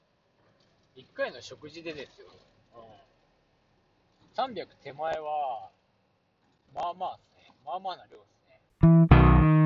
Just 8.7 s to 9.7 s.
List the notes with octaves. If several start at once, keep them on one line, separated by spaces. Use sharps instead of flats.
E3
B1 B2 D#3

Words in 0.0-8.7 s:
1回の食事でですよ。うん。300手前は、まあまあですね。まあまあな量ですね。